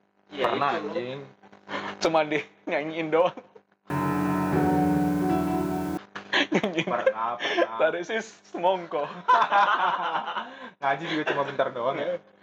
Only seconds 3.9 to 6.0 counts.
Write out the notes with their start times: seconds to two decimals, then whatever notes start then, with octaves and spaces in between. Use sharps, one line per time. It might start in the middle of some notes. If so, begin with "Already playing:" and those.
Already playing: F#1 F#2 D3
4.52 E2 D3 F#3 F#4
5.21 F#4
5.30 E4
5.47 E4